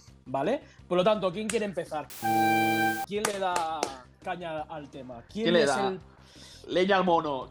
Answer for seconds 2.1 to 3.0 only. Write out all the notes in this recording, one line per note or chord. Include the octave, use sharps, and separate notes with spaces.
A2 D#3 E4 G5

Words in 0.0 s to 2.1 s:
¿Vale? Por lo tanto, ¿quién quiere empezar?